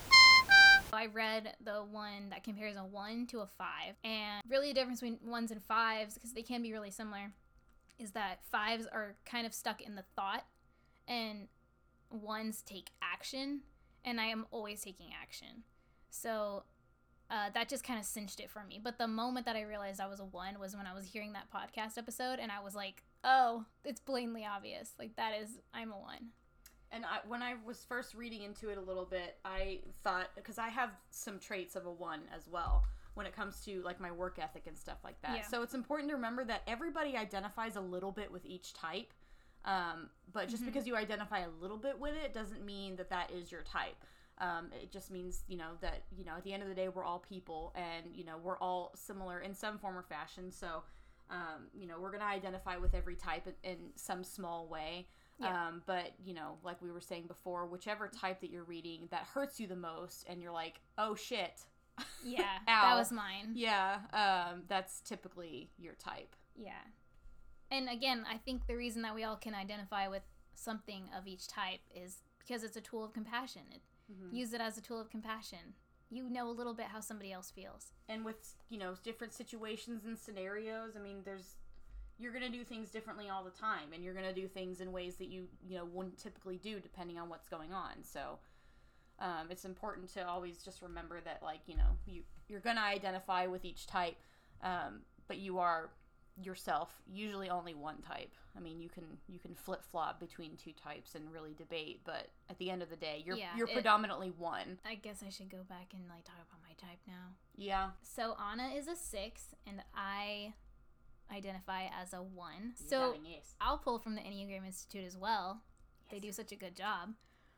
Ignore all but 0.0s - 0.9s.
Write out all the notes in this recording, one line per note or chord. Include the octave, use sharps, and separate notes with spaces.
C6
G5